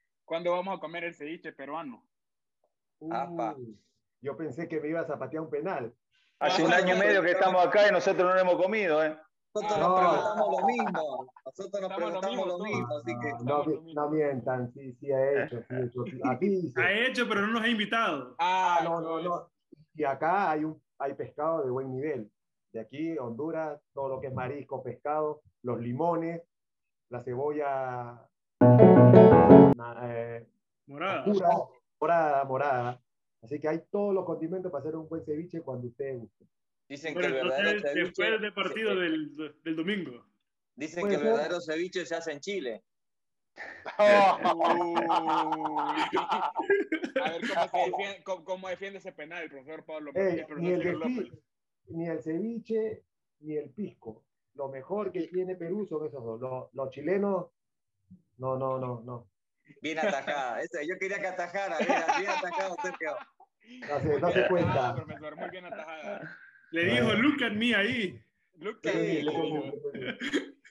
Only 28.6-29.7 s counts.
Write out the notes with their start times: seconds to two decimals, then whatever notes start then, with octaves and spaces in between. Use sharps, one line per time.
28.61 B2
28.79 F#3 A3
28.96 B2
29.13 F#3 A3
29.31 E2
29.49 C#3 F#3 A3